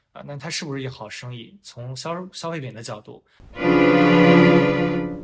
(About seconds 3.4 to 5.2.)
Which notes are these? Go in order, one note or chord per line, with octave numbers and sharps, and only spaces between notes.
C#3 F3 F#3 D4 F4 B4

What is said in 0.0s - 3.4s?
啊，那它是不是一好生意？从消消费品的角度，